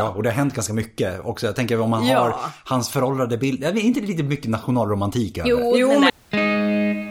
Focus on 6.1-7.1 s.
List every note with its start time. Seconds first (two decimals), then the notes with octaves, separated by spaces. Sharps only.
6.33 G#3 D#4